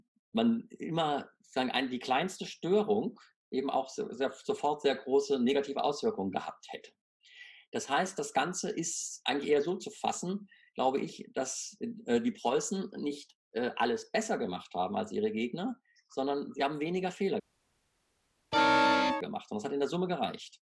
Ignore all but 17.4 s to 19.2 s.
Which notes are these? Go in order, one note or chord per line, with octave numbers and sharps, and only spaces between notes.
C4 D#4 A#4 C#5 D5 A5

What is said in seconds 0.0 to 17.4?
man immer sagen, die kleinste Störung eben auch sehr, sehr, sofort sehr große negative Auswirkungen gehabt hätte. Das heißt, das Ganze ist eigentlich eher so zu fassen, glaube ich, dass äh, die Preußen nicht äh, alles besser gemacht haben als ihre Gegner, sondern sie haben weniger Fehler